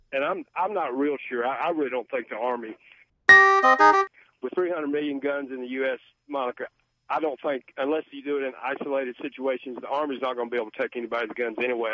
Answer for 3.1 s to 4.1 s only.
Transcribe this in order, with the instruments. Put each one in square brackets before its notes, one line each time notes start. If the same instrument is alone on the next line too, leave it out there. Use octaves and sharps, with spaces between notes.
[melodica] G4 [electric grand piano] A#6
[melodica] C4 D#5
D#4 G#4
G4